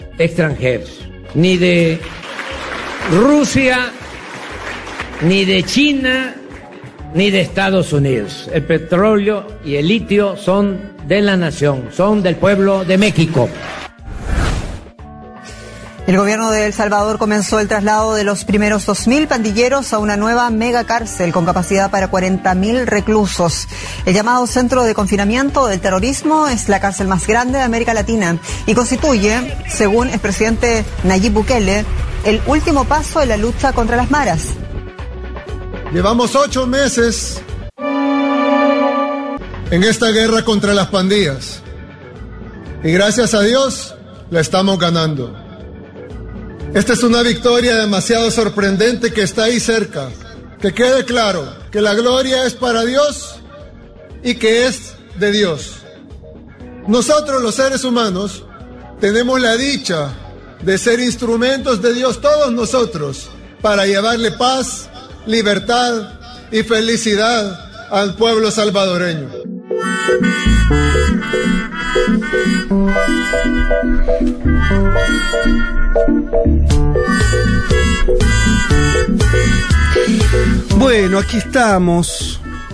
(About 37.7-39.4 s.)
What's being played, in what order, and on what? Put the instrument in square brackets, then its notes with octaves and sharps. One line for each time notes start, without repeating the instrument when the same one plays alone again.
[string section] B3 C#4 D5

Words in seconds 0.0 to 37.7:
extranjeros, ni de Rusia, ni de China, ni de Estados Unidos. El petróleo y el litio son de la nación, son del pueblo de México. El gobierno de El Salvador comenzó el traslado de los primeros 2.000 pandilleros a una nueva mega cárcel con capacidad para 40.000 reclusos. El llamado Centro de Confinamiento del Terrorismo es la cárcel más grande de América Latina y constituye, según el presidente Nayib Bukele, el último paso en la lucha contra las maras. Llevamos ocho meses